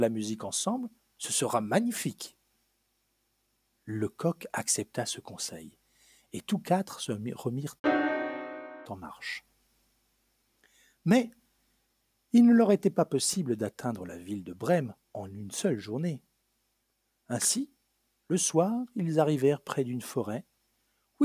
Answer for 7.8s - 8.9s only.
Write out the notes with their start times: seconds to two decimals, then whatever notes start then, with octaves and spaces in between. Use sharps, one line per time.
7.84 C4 D4 D#4 F#4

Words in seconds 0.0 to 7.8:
de la musique ensemble, ce sera magnifique. Le coq accepta ce conseil, et tous quatre se remirent